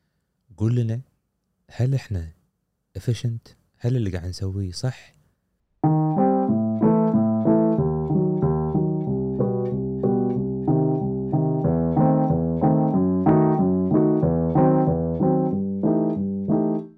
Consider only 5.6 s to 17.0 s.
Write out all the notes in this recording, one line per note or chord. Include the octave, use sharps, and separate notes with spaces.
D#3
G3 C4
A2
E3 A3 E4
A2
E3 A3 E4
D#2
D#3 F#3
D#2
D#3 F#3
C2
B2 G3 B3 F#4
C2
B2 G3 B3 F#4
C2
C3 D#3
C2
C3 D#3
E2
D#3 A3 C4
E2
D#3 A3 C4
F#2
D#3 A3 D#4 F#4
F#2
D#3 A3 D#4 F#4
E2
D#3 F#3 C4
E2
D#3 F#3 C4
G2
E3 A3 D#4 G4
G2
E3 A3 D#4 G4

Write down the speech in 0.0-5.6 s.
قول لنا هل إحنا efficient هل اللي قاعد نسويه صح؟